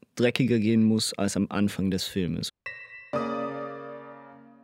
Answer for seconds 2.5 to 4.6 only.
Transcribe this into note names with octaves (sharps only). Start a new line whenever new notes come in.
A#6 B6 E7
C#3 A#3 D5 D#6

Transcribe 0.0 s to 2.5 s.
dreckiger gehen muss als am Anfang des Filmes.